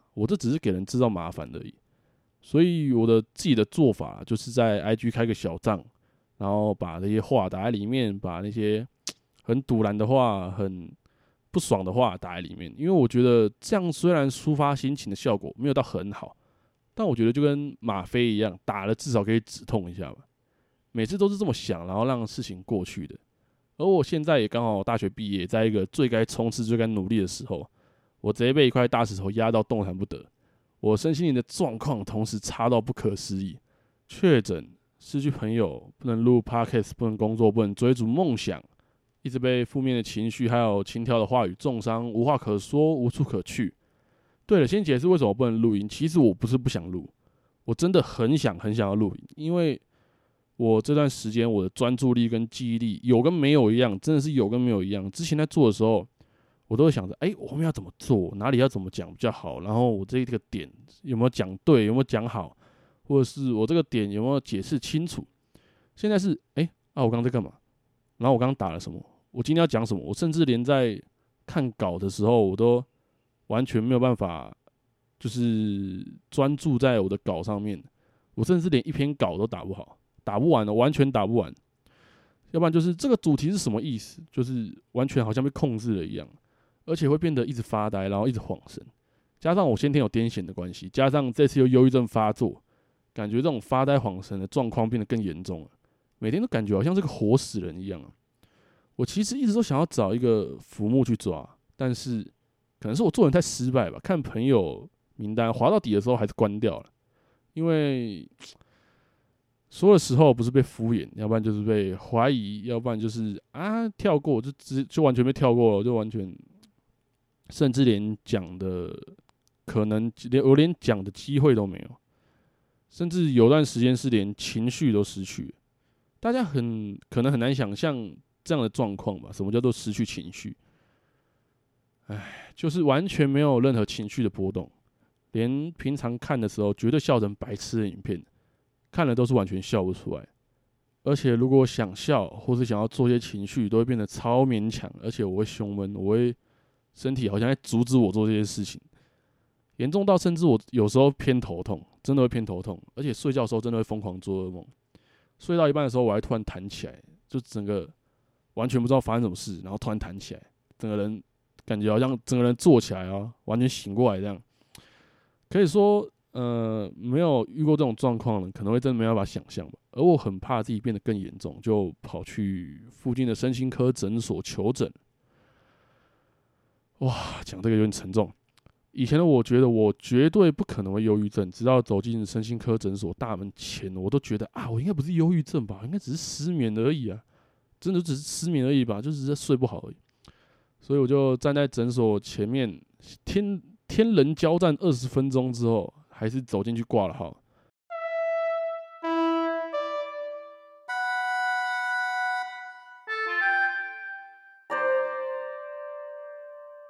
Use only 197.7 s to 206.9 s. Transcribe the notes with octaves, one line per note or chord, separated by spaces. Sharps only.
E5
E4
D5
F#5 B5
A4
F4
G5
C5 D5 A#5